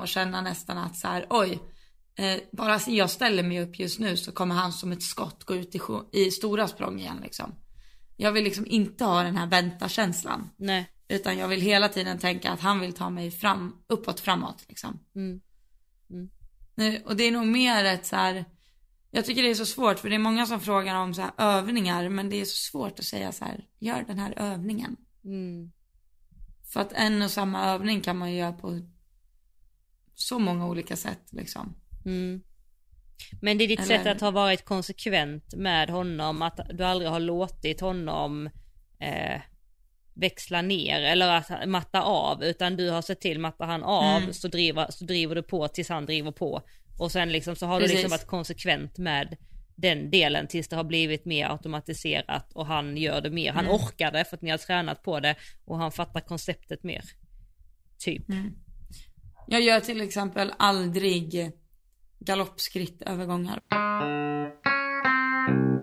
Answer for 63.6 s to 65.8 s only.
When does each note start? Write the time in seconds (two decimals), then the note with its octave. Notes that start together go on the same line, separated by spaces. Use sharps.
63.72 G#3
64.00 D3
64.66 C#4
65.05 C4
65.47 C2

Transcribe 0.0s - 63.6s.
och känna nästan att så här, oj, eh, bara jag ställer mig upp just nu så kommer han som ett skott gå ut i, i stora språng igen liksom. Jag vill liksom inte ha den här vänta-känslan. Nej. Utan jag vill hela tiden tänka att han vill ta mig fram, uppåt framåt liksom. Mm. Eh, Och det är nog mer ett så här, Jag tycker det är så svårt för det är många som frågar om så här övningar men det är så svårt att säga så här, gör den här övningen. Mm. För att en och samma övning kan man ju göra på så många olika sätt liksom. Mm. Men det är ditt Eller- sätt att ha varit konsekvent med honom, att du aldrig har låtit honom eh, växla ner eller att matta av, utan du har sett till, mattar han av Mm. så, driver, så driver du på tills han driver på. Och sen liksom så har du Precis. liksom varit konsekvent med den delen tills det har blivit mer automatiserat och han gör det mer. Han Mm. orkar det för att ni har tränat på det och han fattar konceptet mer. Typ. Jag gör till exempel aldrig galoppskrittövergångar